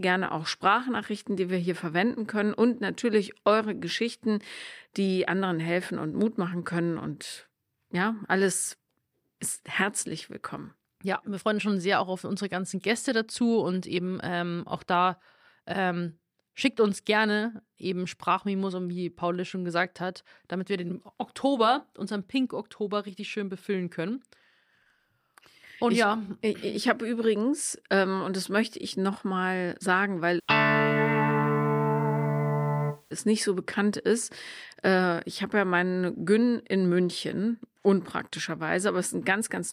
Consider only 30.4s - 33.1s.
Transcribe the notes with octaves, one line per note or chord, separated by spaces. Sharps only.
D3 A3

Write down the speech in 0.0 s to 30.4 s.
Gerne auch Sprachnachrichten, die wir hier verwenden können und natürlich eure Geschichten, die anderen helfen und Mut machen können. Und ja, alles ist herzlich willkommen. Ja, wir freuen uns schon sehr auch auf unsere ganzen Gäste dazu und eben ähm, auch da ähm, schickt uns gerne eben Sprachmemos, und wie Paul schon gesagt hat, damit wir den Oktober, unseren Pink Oktober, richtig schön befüllen können. Und ich, ja, Ich, ich habe übrigens, ähm, und das möchte ich nochmal sagen, weil